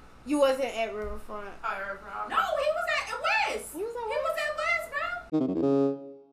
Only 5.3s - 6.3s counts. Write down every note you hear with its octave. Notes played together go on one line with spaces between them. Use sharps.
D#3
C3
F#2
E2
C#3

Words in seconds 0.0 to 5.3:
You wasn't at Riverfront. I heard. No, he was at West. He was at He was at West, bro.